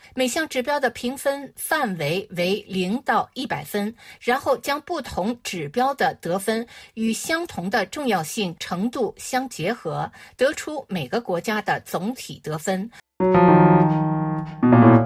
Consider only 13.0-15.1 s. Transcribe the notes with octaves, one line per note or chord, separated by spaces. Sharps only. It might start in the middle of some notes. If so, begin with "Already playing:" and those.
F#3
F3
D#3
B2
A#2
A2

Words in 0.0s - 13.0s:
每项指标的评分范围为零到一百分，然后将不同指标的得分与相同的重要性程度相结合，得出每个国家的总体得分。